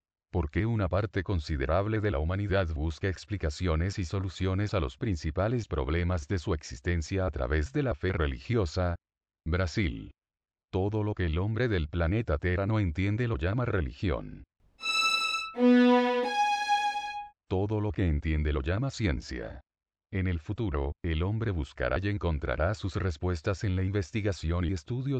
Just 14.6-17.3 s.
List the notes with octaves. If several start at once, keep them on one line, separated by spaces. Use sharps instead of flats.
E6
B3
G#5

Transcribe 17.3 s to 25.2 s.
Todo lo que entiende lo llama ciencia. En el futuro, el hombre buscará y encontrará sus respuestas en la investigación y estudio